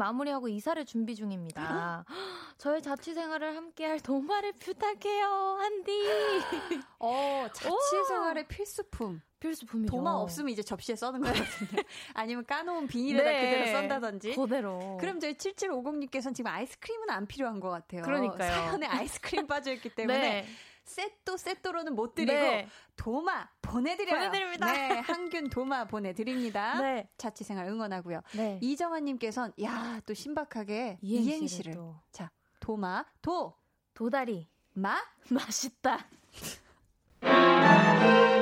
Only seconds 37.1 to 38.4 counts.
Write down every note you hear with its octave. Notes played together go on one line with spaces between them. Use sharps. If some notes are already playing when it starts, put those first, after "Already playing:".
F3 C4 C#4 E4
E3 F#3 G#3 D#4 A5
A3 A#4 C5 G5